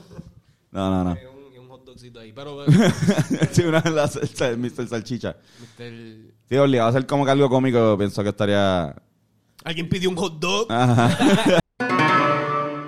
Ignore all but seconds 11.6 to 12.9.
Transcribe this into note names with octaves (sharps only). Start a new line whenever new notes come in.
B3
F#3
D#3
F#3
D3